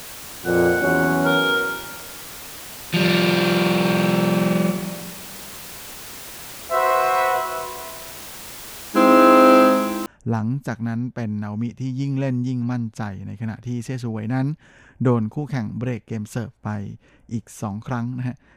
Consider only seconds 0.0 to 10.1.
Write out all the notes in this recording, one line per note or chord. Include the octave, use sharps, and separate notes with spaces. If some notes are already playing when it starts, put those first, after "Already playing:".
F2 A#2 F#5
E2 F#3 C#4
A#4
F3 G3
F#4 B4 C5 E5
G#3 C4 D#4 E4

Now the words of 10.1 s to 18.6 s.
หลังจากนั้นเป็นนามิที่ยิ่งเล่นยิ่งมั่นใจในขณะที่เซซูเวยนั้นโดนคู่แข่งเบรกเกมเสิร์ฟไป อีก 2 ครั้งนะฮะ